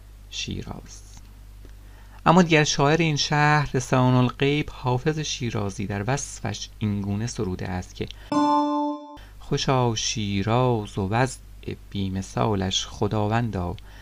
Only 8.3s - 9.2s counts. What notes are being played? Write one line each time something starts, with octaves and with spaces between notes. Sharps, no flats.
D4 A5 C6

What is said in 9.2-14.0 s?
خوشا شیراز و وضع بیمثالش خداوندا